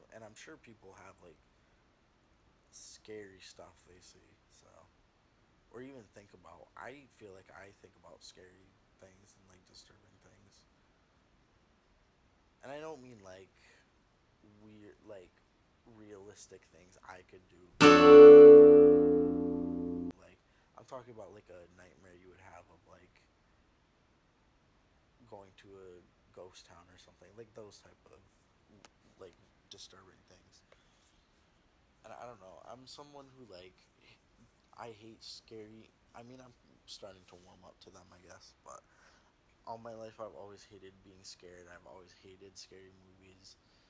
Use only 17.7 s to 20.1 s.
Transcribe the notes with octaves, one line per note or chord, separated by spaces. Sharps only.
F2 D4 F#4 A4 C#5